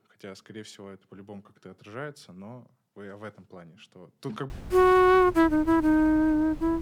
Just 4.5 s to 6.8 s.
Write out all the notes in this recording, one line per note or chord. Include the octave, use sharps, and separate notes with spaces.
F#4
E4
D#4
E4
D#4
E4